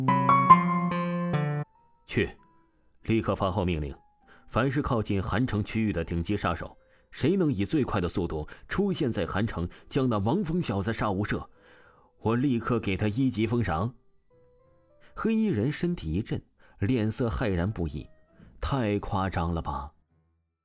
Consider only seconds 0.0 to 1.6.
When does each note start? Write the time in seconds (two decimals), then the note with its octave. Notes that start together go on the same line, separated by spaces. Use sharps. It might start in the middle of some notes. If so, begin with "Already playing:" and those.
Already playing: C3
0.08 F#3 B5
0.29 C#6
0.50 F3 C6
0.91 F3
1.33 D3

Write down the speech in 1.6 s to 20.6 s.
：“去，立刻发号命令，凡是靠近韩城区域的顶级杀手，谁能以最快的速度出现在韩城，将那王峰小子杀无赦，我立刻给他一级封赏。”黑衣人身体一震，脸色骇然不已。太夸张了吧！